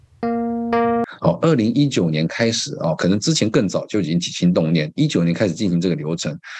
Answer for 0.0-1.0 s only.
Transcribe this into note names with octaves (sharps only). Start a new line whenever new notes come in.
A#3
A#3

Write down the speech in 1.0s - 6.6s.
哦，二零一九年开始哦，可能之前更早就已经起心动念，一九年开始进行这个流程，